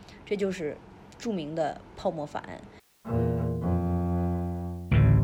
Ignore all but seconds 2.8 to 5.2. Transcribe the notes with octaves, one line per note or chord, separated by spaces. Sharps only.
E2 A#2
F2
A1 D2 A2 C#3